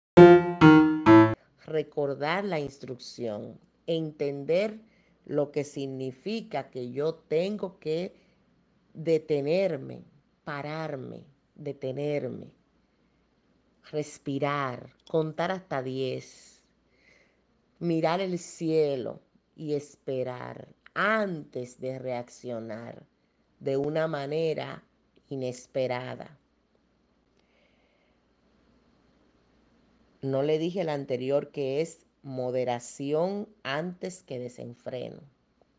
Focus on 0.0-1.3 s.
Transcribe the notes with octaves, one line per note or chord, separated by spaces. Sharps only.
F3
D#3
A2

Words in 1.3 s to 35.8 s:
recordar la instrucción, entender lo que significa que yo tengo que detenerme, pararme, detenerme, respirar, contar hasta 10, mirar el cielo y esperar antes de reaccionar de una manera inesperada. No le dije el anterior que es moderación antes que desenfreno.